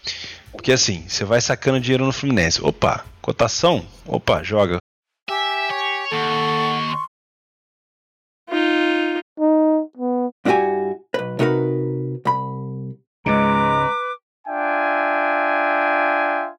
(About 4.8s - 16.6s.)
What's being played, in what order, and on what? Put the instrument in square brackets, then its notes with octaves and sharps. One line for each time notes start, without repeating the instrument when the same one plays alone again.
[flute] G4 [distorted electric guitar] E5 [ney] G#5
[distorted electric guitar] C#5
[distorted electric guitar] D#2 [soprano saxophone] A4 [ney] F#5 [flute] C#6
[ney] C6
[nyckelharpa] D#4 F4
[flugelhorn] D#4
B3
[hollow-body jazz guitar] G2 D4 E4 F#4 G4 G#5
B1 B4
C3 D#4 F#4 A#4 B4
C2 B5
[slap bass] C#2 G#2 C#3 [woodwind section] G#3 [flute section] B4 D6 [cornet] A#5
[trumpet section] D4 F4 E5 G5 G#5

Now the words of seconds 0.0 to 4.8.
Porque assim, você vai sacando dinheiro no Fluminense. Opa, cotação? Opa, joga.